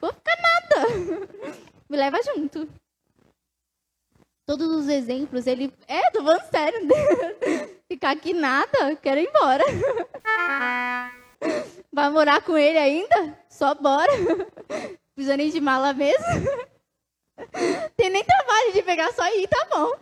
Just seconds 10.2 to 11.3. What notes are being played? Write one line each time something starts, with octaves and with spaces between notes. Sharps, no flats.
A4
F4
C#4
B3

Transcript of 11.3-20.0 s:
Vai morar com ele ainda? Só bora. Precisa nem de mala mesmo. Tem nem trabalho de pegar só ir, tá bom.